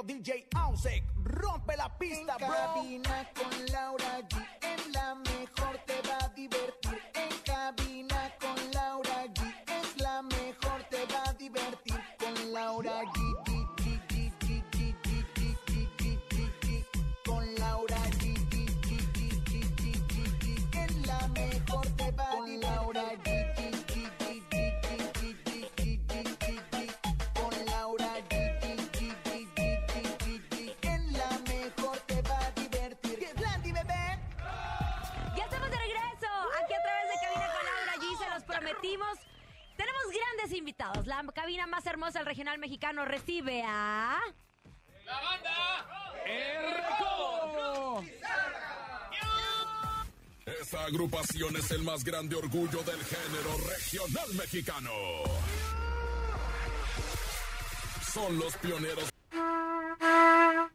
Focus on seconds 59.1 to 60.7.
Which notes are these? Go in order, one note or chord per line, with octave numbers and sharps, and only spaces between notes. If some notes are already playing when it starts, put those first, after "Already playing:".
E4
E4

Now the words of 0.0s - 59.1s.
DJ Ausek, rompe la pista, En bro. cabina con Laura G. En la mejor te va a divertir. Más hermosa del regional mexicano recibe a... ¡El Recodo! Esta agrupación es el más grande orgullo del género regional mexicano. Son los pioneros